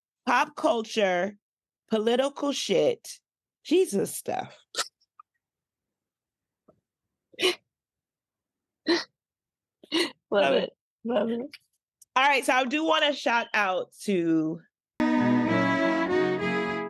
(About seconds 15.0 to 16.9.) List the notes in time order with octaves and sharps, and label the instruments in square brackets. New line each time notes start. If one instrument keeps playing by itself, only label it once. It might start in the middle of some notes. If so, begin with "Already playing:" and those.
Already playing: [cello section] B3 D#4
B2 G#3
A#2 F#3 A#3 C#4 E4
D#3 F#3 A#3
C#3 F#3 A#3 D#4 F#4
C#3 F#3 A#3 E4 G#4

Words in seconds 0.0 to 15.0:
pop culture, political shit, Jesus stuff. Love it. Love it. All right, so I do want to shout out to